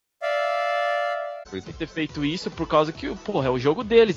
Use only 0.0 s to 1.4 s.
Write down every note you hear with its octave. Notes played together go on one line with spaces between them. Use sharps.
D5 E5 F5